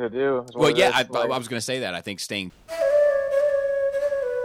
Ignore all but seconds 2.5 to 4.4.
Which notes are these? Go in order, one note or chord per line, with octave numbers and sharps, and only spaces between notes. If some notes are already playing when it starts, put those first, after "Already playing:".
E5
C#5
D5
C#5
C#5
D5
C#5
C#5
D5
C#5
B4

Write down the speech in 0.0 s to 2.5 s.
to do. Well, yeah, I, like- I was going to say that. I think staying